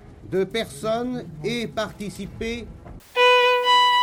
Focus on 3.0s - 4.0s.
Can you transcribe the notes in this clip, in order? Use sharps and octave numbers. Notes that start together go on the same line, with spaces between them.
B4
B5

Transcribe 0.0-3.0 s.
de personnes aient participé